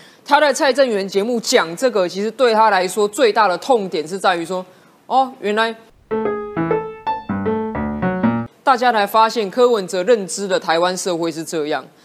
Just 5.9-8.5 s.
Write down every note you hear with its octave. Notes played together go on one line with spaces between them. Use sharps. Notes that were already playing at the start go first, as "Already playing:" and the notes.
A3
G#4
E3
A4
A5
G2
A3
D2
F#3
A#2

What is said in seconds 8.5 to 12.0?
大家才发现柯文哲认知的台湾社会是这样，